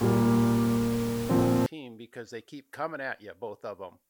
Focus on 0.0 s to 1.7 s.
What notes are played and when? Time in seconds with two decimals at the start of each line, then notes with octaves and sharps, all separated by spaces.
0.01 A#2 G3 A#3
1.29 A#2 F3 C4